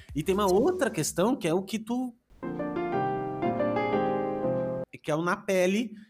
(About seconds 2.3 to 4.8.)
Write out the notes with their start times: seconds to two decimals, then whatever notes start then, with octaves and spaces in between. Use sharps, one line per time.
2.43 D3 F3 A#3 C4 C5
2.59 D4 D5
2.76 F4 F5
2.92 C3 D#3 G3 G4 G5
3.42 A#2 G3 C4 F4 F5
3.59 D4 D5
3.76 G#4
3.92 D#3 G#3 C4 G4 G5
4.43 C3 F3 G#3 C4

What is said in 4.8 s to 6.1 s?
que é o na pele,